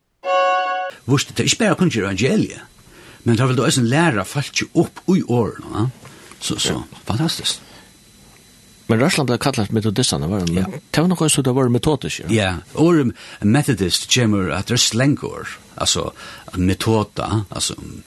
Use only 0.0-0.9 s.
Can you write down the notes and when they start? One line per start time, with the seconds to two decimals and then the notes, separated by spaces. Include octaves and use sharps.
0.24 C#5 F#5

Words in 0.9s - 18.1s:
vurste det ikke bare kunne gjøre evangeliet, men det har vel da øyne lærer falt ikke opp i årene. Så, så fantastisk. Men Russland ble kallat metodistene, var det? Men det var noe som det var metodisk, ja? Ja, ordet metodist kommer at det er slengor, altså metoda, altså,